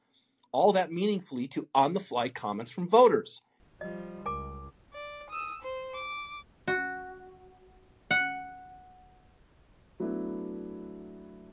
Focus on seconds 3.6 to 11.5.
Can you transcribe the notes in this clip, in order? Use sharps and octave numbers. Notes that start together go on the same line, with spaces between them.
F3 G3 D#5
C#2 A#4 G#5 D6
D5
D#6 E6
C5
D6
F#4
F#5
F#3 A3 B3 D4 E4